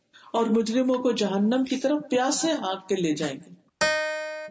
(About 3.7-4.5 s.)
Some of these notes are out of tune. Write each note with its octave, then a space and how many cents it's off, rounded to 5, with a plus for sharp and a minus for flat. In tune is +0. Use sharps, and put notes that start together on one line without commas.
D#4 -15